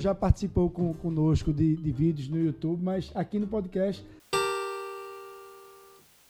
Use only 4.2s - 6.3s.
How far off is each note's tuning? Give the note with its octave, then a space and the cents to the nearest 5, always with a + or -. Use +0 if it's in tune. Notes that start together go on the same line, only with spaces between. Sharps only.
G4 +0 A#4 +10 A5 +40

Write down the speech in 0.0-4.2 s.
já participou com, conosco de, de vídeos no YouTube, mas aqui no podcast